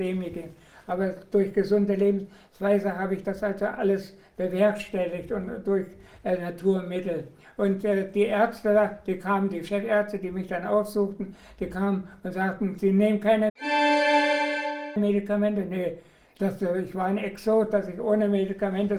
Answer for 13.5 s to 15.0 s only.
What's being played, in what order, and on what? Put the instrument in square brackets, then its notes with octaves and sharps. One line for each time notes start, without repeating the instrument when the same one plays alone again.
[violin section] D4 C#5 A5 G6 C7 D7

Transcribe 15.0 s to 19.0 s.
Medikamente. Nee, das, äh, ich war ein Exot, dass ich ohne Medikamente